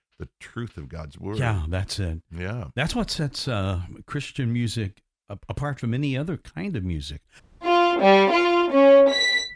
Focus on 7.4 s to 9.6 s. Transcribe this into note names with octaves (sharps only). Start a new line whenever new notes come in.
F4
G3
F4
C#4
B6